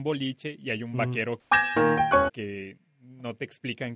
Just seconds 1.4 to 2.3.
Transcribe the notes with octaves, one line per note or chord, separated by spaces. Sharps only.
G#5 D6 G6 G#6 A#6 E7
A#2 D#3
G5
E1 C#4 C#6 F#6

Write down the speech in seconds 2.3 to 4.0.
que no te explican